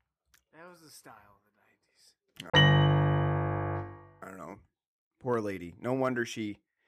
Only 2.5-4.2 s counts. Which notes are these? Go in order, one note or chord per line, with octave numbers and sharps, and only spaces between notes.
G1 A#6 F#7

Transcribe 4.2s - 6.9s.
I don't know. Poor lady. No wonder she